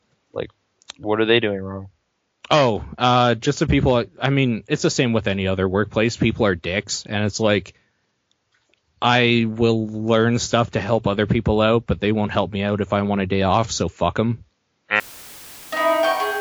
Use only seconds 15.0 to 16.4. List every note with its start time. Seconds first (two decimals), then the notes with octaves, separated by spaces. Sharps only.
15.72 D#4 E4
16.03 G5 C#6
16.20 G#4